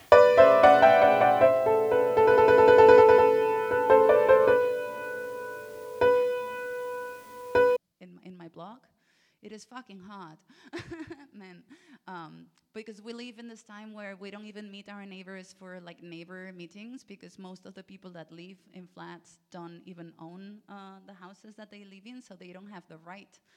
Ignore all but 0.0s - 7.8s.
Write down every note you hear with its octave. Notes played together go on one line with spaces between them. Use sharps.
B4 D5
C5 E5
D5 F#5
E5 G5
D5 F#5
D5 F#5
C5 E5
A4
B4
A4
B4
A4
B4
A4
B4
A4
B4
A4
B4
A4
B4
A4 C5
B4 D5
A4 C5
B4
B4
B4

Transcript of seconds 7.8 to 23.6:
in, in my block it is fucking hard, man. Um, because we live in this time where we don't even meet our neighbors for like neighbor meetings because most of the people that live in flats don't even own uh, the houses that they live in, so they don't have the right